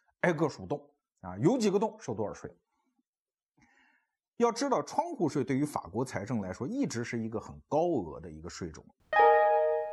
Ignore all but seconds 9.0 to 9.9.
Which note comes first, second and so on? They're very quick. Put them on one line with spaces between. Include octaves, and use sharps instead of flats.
D#5 G#5 A#4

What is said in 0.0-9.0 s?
挨个数洞啊，有几个洞收多少税。要知道，窗户税对于法国财政来说，一直是一个很高额的一个税种，